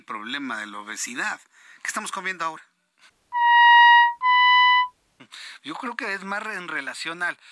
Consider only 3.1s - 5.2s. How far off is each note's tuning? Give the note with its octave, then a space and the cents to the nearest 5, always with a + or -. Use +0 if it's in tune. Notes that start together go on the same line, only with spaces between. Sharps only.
A#5 +35
B5 +15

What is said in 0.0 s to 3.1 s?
problema de la obesidad. ¿Qué estamos comiendo ahora?